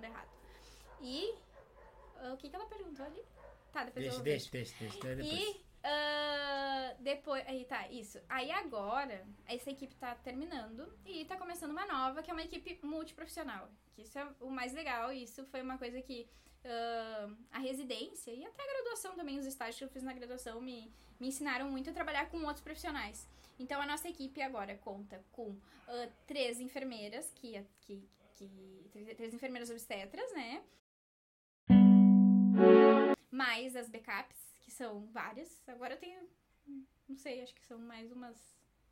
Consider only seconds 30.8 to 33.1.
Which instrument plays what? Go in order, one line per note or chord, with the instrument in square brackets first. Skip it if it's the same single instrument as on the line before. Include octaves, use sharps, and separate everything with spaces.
[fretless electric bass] G3 B3
[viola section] A3 C#4 F#4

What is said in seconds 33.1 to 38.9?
Mais as backups, que são várias. Agora eu tenho não sei, acho que são mais umas